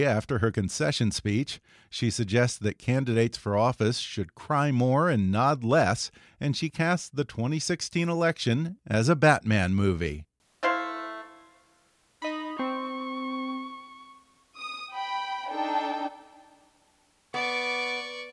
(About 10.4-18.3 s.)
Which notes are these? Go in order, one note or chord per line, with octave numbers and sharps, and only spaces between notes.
A3 E4 C5 F5
D#4 D#5 B5
C4 C#6
D#6
G5 B5
D4 D#4 A4 G5
B3 D5 C#6 D6